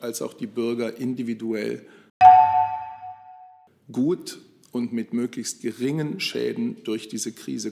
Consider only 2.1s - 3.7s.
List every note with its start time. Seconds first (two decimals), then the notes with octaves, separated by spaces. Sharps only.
2.21 F#5 A5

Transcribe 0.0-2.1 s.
als auch die Bürger individuell